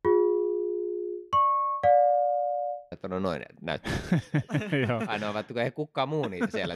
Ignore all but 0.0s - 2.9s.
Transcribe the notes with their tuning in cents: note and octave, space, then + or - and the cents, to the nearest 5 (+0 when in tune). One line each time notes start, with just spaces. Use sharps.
F4 +30 G#4 -5
D5 +15 C#6 -15
D5 -5 F5 +35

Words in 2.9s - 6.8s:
että no noin näyttää. Joo. Ainoa, että kun ei kukaan muu niitä siellä